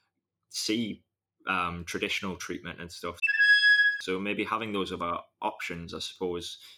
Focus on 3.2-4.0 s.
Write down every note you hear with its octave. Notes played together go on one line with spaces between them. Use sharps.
E7
G#6
A6
G#6